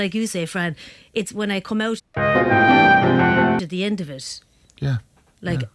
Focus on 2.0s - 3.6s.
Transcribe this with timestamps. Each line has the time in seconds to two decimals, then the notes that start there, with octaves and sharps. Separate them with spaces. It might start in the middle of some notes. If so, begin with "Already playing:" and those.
2.17 C#2 D#5
2.34 B2 G#3 C4 F4
2.51 A2 G5
2.68 E3 A3 D4 G4
2.85 C2
3.02 C3 F3 G#3 C4
3.18 F2 F#5
3.36 C3 F3 A3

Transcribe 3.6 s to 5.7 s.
at the end of it, Yeah. like,